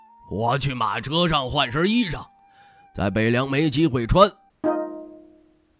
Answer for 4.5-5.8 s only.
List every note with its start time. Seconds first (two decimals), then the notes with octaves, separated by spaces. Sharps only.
4.64 D#4 F4 D#5